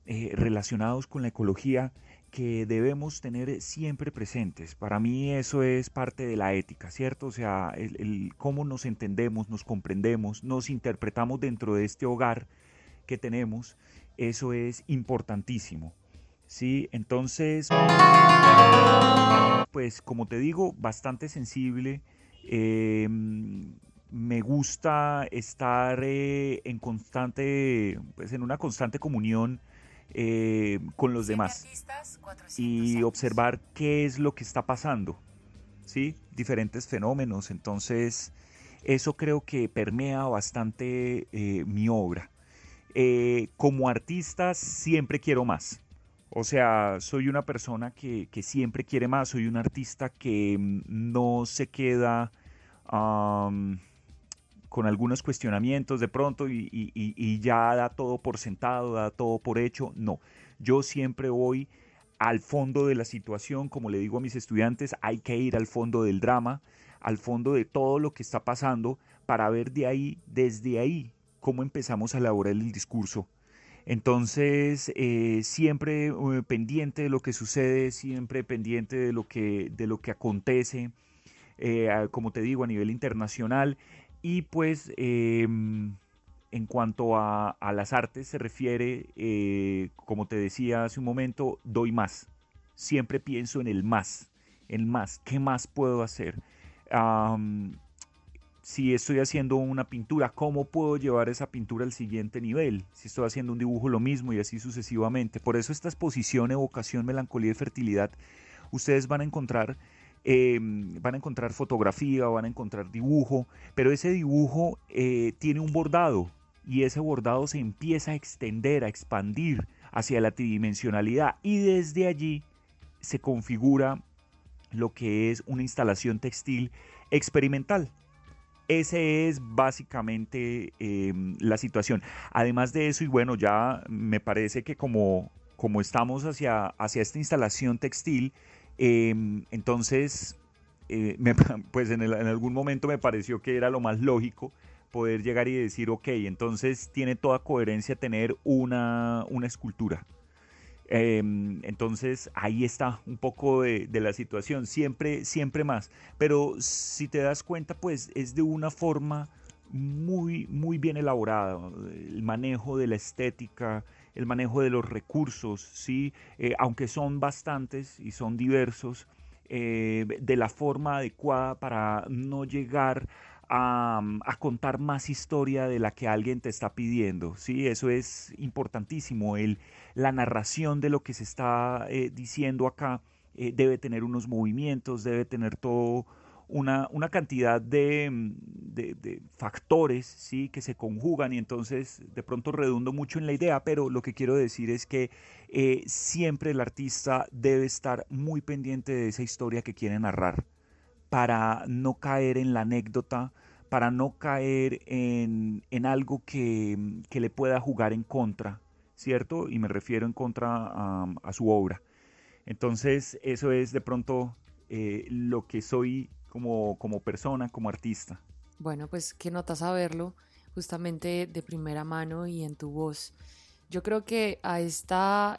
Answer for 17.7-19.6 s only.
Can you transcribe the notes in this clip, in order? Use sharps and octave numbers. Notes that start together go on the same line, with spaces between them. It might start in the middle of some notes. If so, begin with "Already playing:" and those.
Already playing: C#3 E3 G3 G#4
F4
F#4
F4
F4
A2 F#3 A3 C#4
A#3
B3
C4
C4
C4
B2 F#3 A3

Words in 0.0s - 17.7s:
eh, relacionados con la ecología que debemos tener siempre presentes. Para mí eso es parte de la ética, ¿cierto? O sea, el, cómo nos entendemos, nos comprendemos, nos interpretamos dentro de este hogar que tenemos, eso es importantísimo. Sí, entonces,